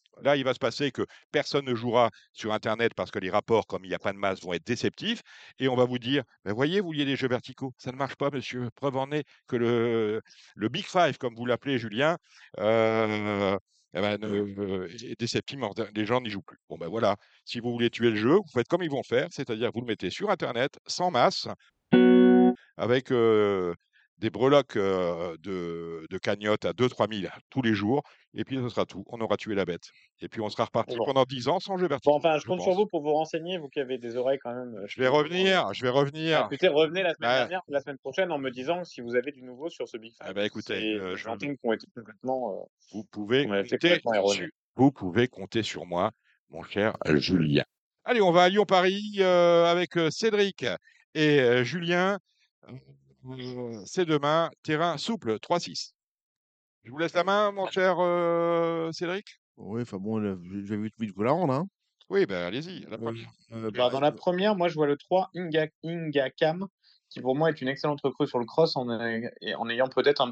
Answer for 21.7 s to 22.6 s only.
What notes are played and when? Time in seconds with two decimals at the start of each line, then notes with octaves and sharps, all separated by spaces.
21.93 F#3 B3 F#4